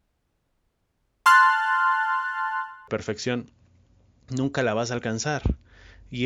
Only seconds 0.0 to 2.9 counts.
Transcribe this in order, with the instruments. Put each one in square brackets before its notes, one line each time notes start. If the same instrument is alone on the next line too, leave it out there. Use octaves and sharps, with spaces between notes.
[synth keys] A5 C6 F6 F#6 A6